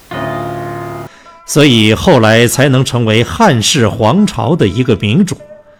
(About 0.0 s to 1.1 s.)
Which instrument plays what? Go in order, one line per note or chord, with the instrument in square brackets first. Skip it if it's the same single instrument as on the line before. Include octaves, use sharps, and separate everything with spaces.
[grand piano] D1 D2 C#4 [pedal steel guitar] F4 D#5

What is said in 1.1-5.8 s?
所以后来才能成为汉室皇朝的一个明主。